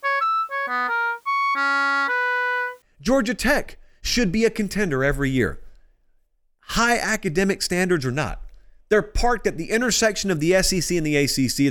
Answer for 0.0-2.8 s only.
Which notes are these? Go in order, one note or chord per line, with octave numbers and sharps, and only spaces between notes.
C#5
E6
C#5
B3
A#4
C#6
C#4
B4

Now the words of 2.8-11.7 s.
Georgia Tech should be a contender every year. High academic standards or not. They're parked at the intersection of the SEC and the ACC.